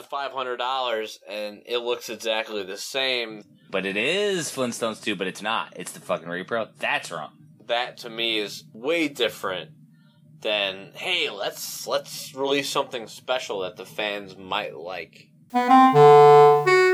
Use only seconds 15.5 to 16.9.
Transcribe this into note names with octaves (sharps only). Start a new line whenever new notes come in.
B3
C4
D3
F#4